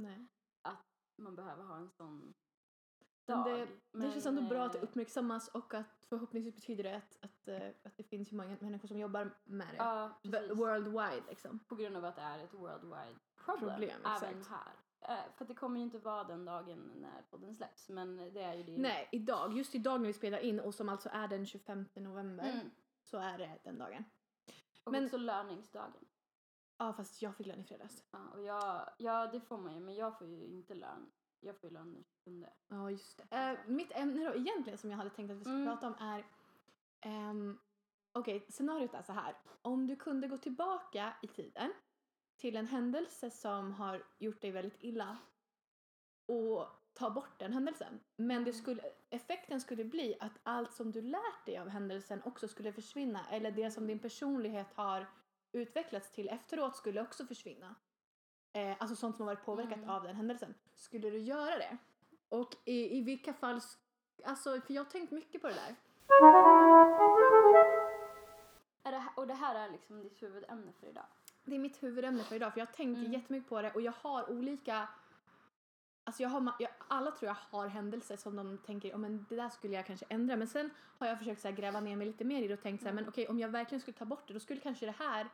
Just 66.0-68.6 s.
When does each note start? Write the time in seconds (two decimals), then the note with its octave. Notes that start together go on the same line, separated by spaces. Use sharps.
66.11 C#5
66.22 D#4
66.33 F#4
66.44 E4
66.99 G#4
67.16 A4
67.21 C5
67.32 A4
67.43 G#4
67.54 E5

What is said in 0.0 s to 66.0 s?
nej. Man behöver ha en sån Men dag. det, det känns ändå bra att det eh, uppmärksammas och att förhoppningsvis betyder det att, att, eh, att det finns ju många människor som jobbar med det. Ja. Worldwide liksom. På grund av att det är ett worldwide problem, Problem, även här. Eh, för det kommer ju inte vara den dagen när podden släpps men det är ju det. Nej, idag, just idag när vi spelar in och som alltså är den 25 november Mm. så är det den dagen. Och Men- också löningsdagen. Ja fast jag fick lön i fredags. Ja, och jag, ja, det får man ju, men jag får ju inte lön. Jag får ju lön den 27. Ja, just det. Eh, mitt ämne då egentligen som jag hade tänkt att vi skulle Mm. prata om är... ehm, Okej, scenariot är så här. Om du kunde gå tillbaka i tiden till en händelse som har gjort dig väldigt illa och ta bort den händelsen. Men det skulle, effekten skulle bli att allt som du lärt dig av händelsen också skulle försvinna. Eller det som din personlighet har utvecklats till efteråt skulle också försvinna. Eh, alltså sånt som har varit påverkat Mm. av den händelsen. Skulle du göra det? Och i, i vilka fall... Alltså, för jag har tänkt mycket på det där.